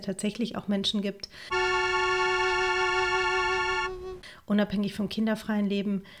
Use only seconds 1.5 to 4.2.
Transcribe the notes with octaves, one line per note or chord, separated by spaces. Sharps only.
F#4 A5 C#6 F6